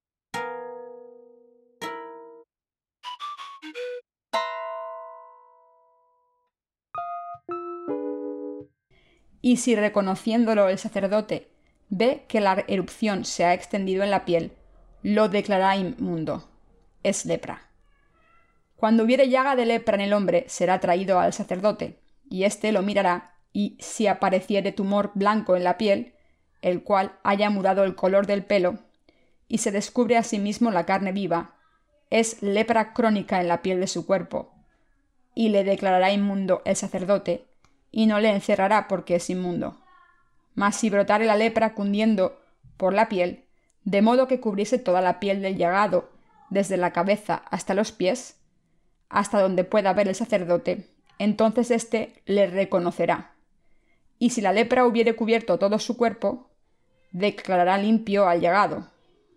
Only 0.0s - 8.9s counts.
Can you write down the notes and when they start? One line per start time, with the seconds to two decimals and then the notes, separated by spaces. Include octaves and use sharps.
0.34 B3 A#4 F5 G#5
1.82 E4 A#4
3.03 B5
3.20 D6
3.37 C#6
3.62 D#4
3.74 B4
4.33 B4 E5 A#5 C6
6.95 F5 D#6
7.49 F4 E6
7.88 D4 G#4 B4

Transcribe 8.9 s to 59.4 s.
Y si reconociéndolo el sacerdote ve que la erupción se ha extendido en la piel, lo declarará inmundo. Es lepra. Cuando hubiere llaga de lepra en el hombre, será traído al sacerdote, y éste lo mirará, y si apareciere tumor blanco en la piel, el cual haya mudado el color del pelo, y se descubre a sí mismo la carne viva, es lepra crónica en la piel de su cuerpo, y le declarará inmundo el sacerdote, y no le encerrará porque es inmundo mas si brotare la lepra cundiendo por la piel, de modo que cubriese toda la piel del llagado, desde la cabeza hasta los pies, hasta donde pueda ver el sacerdote, entonces éste le reconocerá. Y si la lepra hubiere cubierto todo su cuerpo, declarará limpio al llagado.